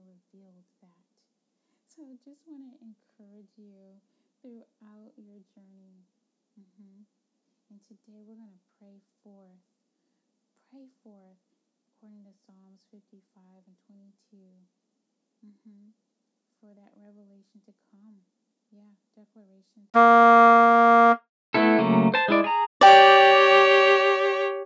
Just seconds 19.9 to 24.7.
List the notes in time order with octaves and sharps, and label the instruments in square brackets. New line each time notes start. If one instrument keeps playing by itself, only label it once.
[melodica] A#3
[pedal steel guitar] A3 B3 E4 A4
C#3 F#3 A3 A#3
C5 A5
G#3 E4 D5
G#4 A#5
[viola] G4 C#5 [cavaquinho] D5 G5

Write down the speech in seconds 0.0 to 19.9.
revealed that. So I just want to encourage you throughout your journey. Mm-hmm. And today we're going to pray forth. Pray forth according to Psalms 55 and 22. Mm-hmm. For that revelation to come. Yeah, declaration